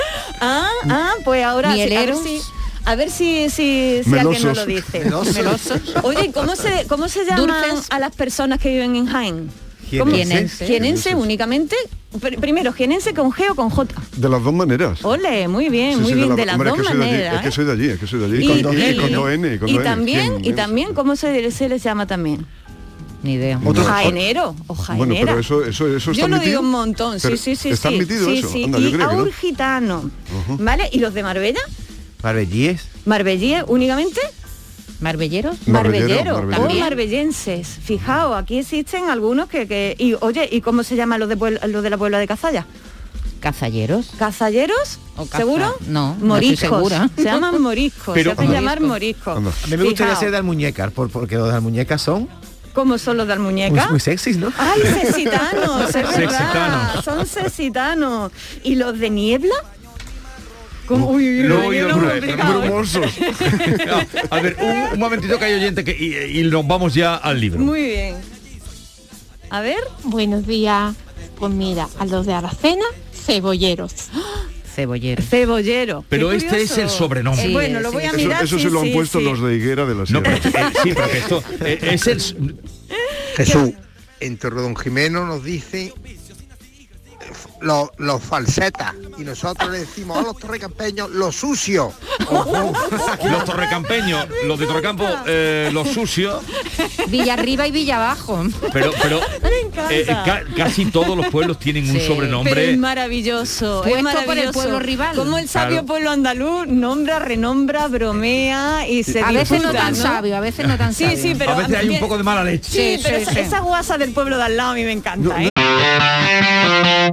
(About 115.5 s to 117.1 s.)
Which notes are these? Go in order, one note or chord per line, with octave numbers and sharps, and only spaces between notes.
C3
D3
D3
G3
G3
F3
F3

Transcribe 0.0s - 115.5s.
Ah, ah, pues ahora a ver Mieleros. si a ver si, si, si alguien nos Melosos. lo dice. Melosos. Melosos. Oye, ¿y ¿cómo se, cómo se llaman Dulces. a las personas que viven en Jaén? ¿Cómo? Jienenses. Jienense únicamente. Pr- Primero, jienense con G o con J. De las dos maneras. Ole, muy bien, Sí, muy sí, bien, la- de, las hombre, es dos que de allí, maneras. Es que ¿eh? soy de allí, es que soy de allí. Y- con, y- con dos N, con y dos N. también, y también, ¿cómo se, se les llama también? Ni idea. Otro- Jaenero o jaenera. Bueno, pero eso, eso, eso está Yo lo admitido. digo un montón, sí, sí, sí. ¿Está sí, admitido sí, eso? sí. Anda, yo y creía que no. aurgitano, ¿vale? ¿Y los de Marbella? Marbellíes. ¿Marbellíes únicamente? ¿Marbelleros? Marbellero, Marbellero, marbellero. o marbellenses. Fijaos, aquí existen algunos que, que- y oye, ¿y cómo se llama los de los de la Puebla de Cazalla? ¿Cazalleros? ¿Cazalleros? O caza- ¿Seguro? no, no moriscos. estoy segura. Se llaman moriscos, Pero- se hacen llamar moriscos. A mí me gustaría Fijaos, ser de almuñécar, por- porque los de almuñecas son ¿Cómo son los de muy, Almuñeca? muy sexys, ¿no? ¡Ay, sesitanos! Es verdad, Sexitanos. son sesitanos. ¿Y los de niebla? ¿Cómo? Uy, uy, uy, he uy, a ver, un, un momentito que hay oyente que, y, y nos vamos ya al libro. Muy bien. A ver. Buenos días. Pues mira, a los de Aracena, cebolleros. Cebollero. Cebollero. Pero Qué este es el curioso. sobrenombre. Eh, bueno, lo voy a Eso, mirar. eso sí, se lo han sí, puesto sí. los de Higuera de la No, Sierra. pero, eh, sí, porque esto eh, es el... Jesús, en Torredón Jimeno nos dice los, los falsetas y nosotros le decimos a los torrecampeños los sucios. Los torrecampeños, los de Torrecampo, eh, los sucios, Villa arriba y Villa abajo. pero, pero eh, ca- casi todos los pueblos tienen un. Pero es sobrenombre. maravilloso, Puesto es por el maravilloso. pueblo rival. Como el sabio Claro. pueblo andaluz nombra, renombra, bromea y se A veces no tan sabio, a veces no tan Sí, sabio. sí, pero a veces hay un poco de mala leche. Sí, Sí, pero sí, esa, sí. esa guasa del pueblo de al lado a mí me encanta, No, no ¿eh?